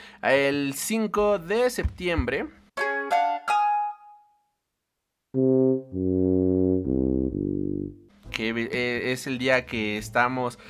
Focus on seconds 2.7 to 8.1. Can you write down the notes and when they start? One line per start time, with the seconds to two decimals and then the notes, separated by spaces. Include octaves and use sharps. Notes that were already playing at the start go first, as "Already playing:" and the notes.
2.77 C#4 F4 G#4
3.11 D4 F5 F#5
3.48 G#5 D#6 F6
5.35 C3
5.93 F#2
6.85 C2
7.31 G1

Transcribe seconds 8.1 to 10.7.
que eh, es el día que estamos,